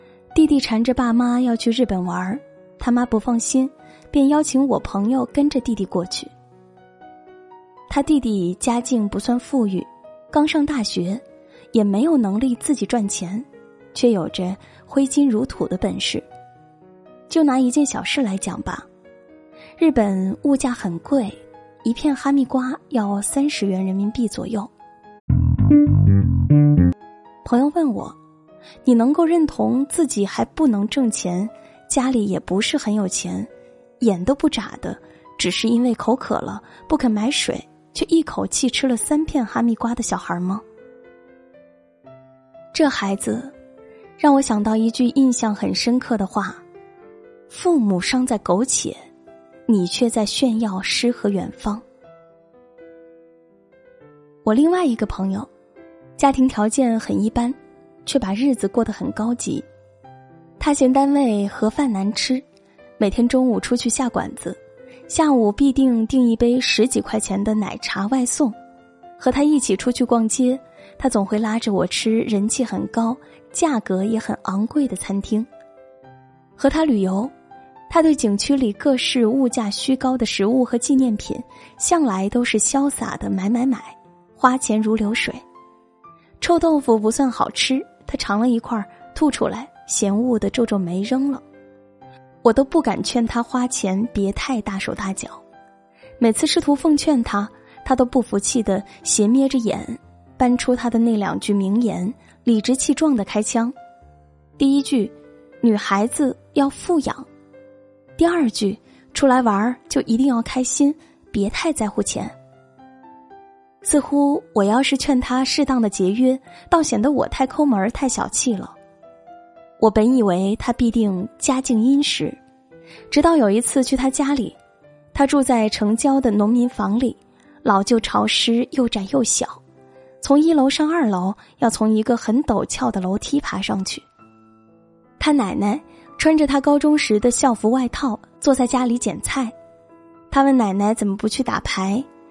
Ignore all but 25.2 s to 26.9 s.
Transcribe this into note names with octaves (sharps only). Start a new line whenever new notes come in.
E1
G1
D4
G1
G2
F1
D3
F2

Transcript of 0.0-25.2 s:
弟弟缠着爸妈要去日本玩，他妈不放心，便邀请我朋友跟着弟弟过去。他弟弟家境不算富裕，刚上大学，也没有能力自己赚钱。却有着挥金如土的本事。就拿一件小事来讲吧，日本物价很贵，一片哈密瓜要三十元人民币左右。